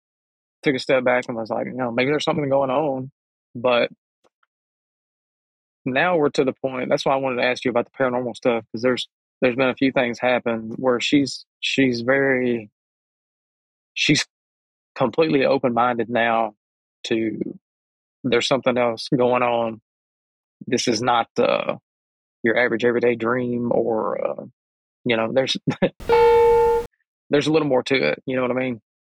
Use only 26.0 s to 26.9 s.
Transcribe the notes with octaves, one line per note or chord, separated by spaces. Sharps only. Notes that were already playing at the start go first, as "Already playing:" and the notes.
A#4 A5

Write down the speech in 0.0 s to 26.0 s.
took a step back and was like, you know, maybe there's something going on, but now we're to the point. That's why I wanted to ask you about the paranormal stuff because there's there's been a few things happen where she's she's very she's completely open minded now to there's something else going on. This is not uh, your average everyday dream, or uh, you know, there's